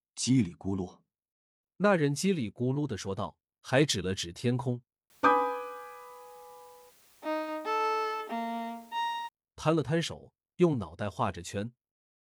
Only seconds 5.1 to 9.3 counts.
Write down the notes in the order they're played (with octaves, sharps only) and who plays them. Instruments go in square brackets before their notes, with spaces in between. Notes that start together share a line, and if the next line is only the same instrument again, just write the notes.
[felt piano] B4 G#5 B5 D6 D#6 G6
[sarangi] D#4
A4
A#3
A#5